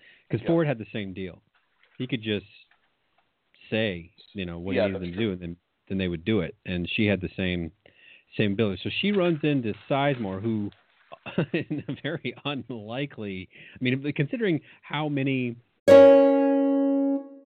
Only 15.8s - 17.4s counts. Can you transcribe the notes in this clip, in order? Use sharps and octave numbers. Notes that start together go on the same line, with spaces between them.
C#4 E4 A#4 C#5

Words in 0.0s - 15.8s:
Because Yeah. Ford had the same deal. He could just say, you know, what Yeah, he needed them to do, and then then they would do it. And she had the same same ability. So she runs into Sizemore, who, in a very unlikely. I mean, considering how many